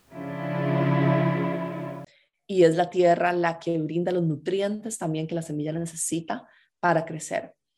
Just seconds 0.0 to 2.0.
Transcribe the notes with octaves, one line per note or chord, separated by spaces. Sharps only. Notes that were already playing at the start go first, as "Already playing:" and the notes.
C#3 F3 D4 E4 F4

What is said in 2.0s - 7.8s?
y es la tierra la que brinda los nutrientes también que la semilla necesita para crecer.